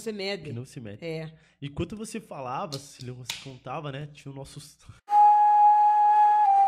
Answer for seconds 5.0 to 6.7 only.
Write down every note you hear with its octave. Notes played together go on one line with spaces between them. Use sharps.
G#5
G5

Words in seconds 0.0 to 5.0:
se Que mede. não se mede. É. Enquanto você falava, você contava, né? Tinha o nosso,